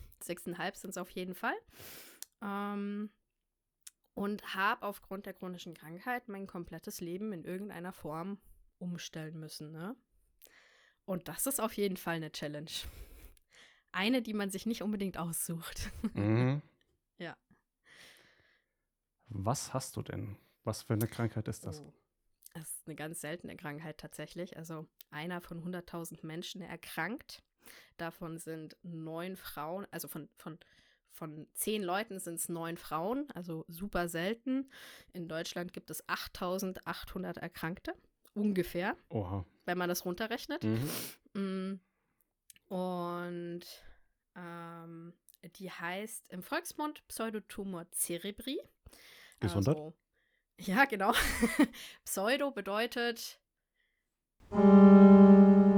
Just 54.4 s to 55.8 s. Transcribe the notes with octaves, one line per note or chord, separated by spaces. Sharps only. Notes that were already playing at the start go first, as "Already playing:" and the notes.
G3 G#3